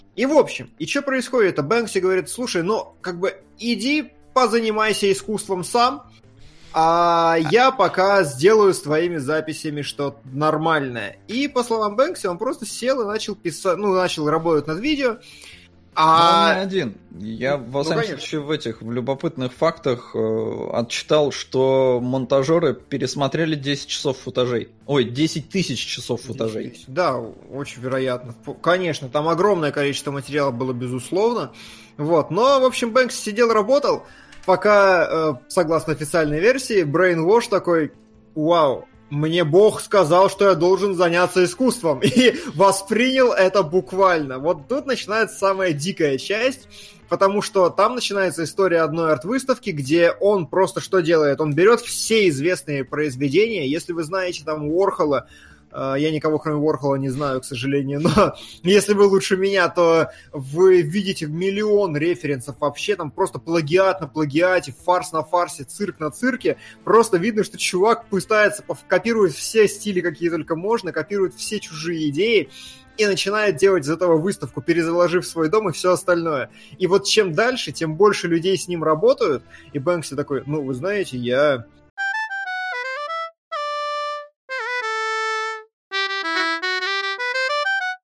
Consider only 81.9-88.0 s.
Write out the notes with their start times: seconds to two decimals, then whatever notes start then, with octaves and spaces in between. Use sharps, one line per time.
81.98 G5
82.14 A5
82.31 G5
82.46 F#5
82.73 B4
82.84 C5
82.97 D5
83.08 E5
83.52 E5
83.57 D5
84.50 C5
84.60 A4
84.67 B4
84.82 A4
85.93 G4
86.08 G4
86.24 E4
86.35 F#4
86.39 E4
86.63 F#4
86.81 F#4
86.86 G4
87.02 G4
87.19 B4
87.34 C5
87.49 D5
87.65 G5
87.81 F#5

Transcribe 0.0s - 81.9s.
И в общем, и что происходит? А Бэнкси говорит, слушай, ну, как бы, иди позанимайся искусством сам, а я пока сделаю с твоими записями что-то нормальное. И, по словам Бэнкси, он просто сел и начал писать, ну, начал работать над видео. Но он не А, один. Я, во Ну, всяком конечно. случае, в этих в любопытных фактах э, отчитал, что монтажеры пересмотрели 10 часов футажей. Ой, 10 тысяч часов футажей. Да, очень вероятно. Конечно, там огромное количество материала было, безусловно. Вот. Но, в общем, Бэнкс сидел, работал, пока, э, согласно официальной версии, Brainwash такой, вау, мне Бог сказал, что я должен заняться искусством. И воспринял это буквально. Вот тут начинается самая дикая часть, потому что там начинается история одной арт-выставки, где он просто что делает? Он берет все известные произведения. Если вы знаете там Уорхола, я никого кроме Уорхола не знаю, к сожалению, но если вы лучше меня, то вы видите миллион референсов вообще, там просто плагиат на плагиате, фарс на фарсе, цирк на цирке. Просто видно, что чувак пытается, копирует все стили, какие только можно, копирует все чужие идеи и начинает делать из этого выставку, перезаложив свой дом и все остальное. И вот чем дальше, тем больше людей с ним работают. И Бэнкси такой, ну, вы знаете, я